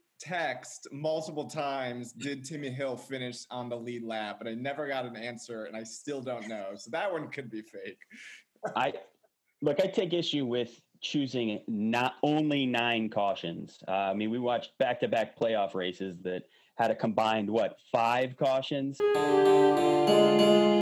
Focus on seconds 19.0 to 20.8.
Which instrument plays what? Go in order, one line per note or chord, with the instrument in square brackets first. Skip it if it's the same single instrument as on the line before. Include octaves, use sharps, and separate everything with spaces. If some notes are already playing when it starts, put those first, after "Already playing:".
Already playing: [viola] G#4
[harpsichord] D3
[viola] G4
[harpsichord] D3
[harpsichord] D3 [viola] F4
[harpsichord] G#3
G#3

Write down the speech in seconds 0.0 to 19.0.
text multiple times. Did Timmy Hill finish on the lead lap? And I never got an answer, and I still don't know. So that one could be fake. I look. I take issue with choosing not only nine cautions. Uh, I mean, we watched back-to-back playoff races that had a combined what five cautions.